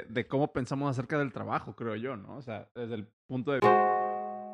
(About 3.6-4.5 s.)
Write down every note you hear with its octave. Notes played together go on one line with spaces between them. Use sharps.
G#3 F#4 C5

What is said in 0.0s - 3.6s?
de cómo pensamos acerca del trabajo, creo yo, ¿no? O sea, desde el punto de